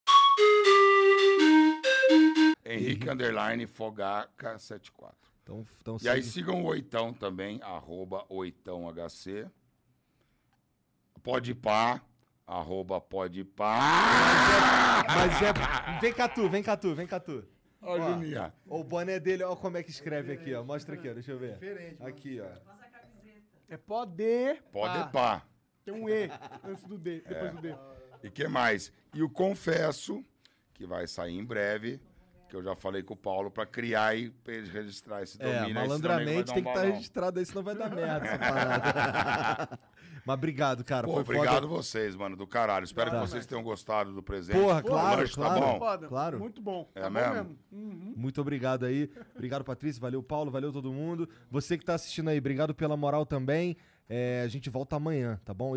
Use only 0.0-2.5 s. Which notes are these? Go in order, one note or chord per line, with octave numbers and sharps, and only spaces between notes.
C#6
G#4
G4
G4
D#4
C5
D#4
D#4